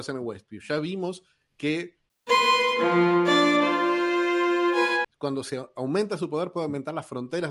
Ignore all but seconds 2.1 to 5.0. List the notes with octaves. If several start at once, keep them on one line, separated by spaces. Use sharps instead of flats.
B4 C6
F3
D4 D5
F4 C5
B4 G#5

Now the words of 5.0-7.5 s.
cuando se aumenta su poder puede aumentar las fronteras